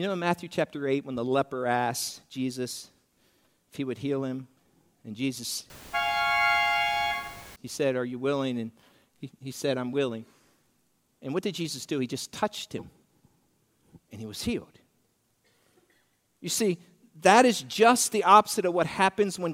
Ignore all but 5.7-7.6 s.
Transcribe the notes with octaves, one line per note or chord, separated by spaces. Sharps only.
F5 G#5 C#6 F6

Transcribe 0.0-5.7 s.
know, in Matthew chapter 8, when the leper asked Jesus if he would heal him, and Jesus,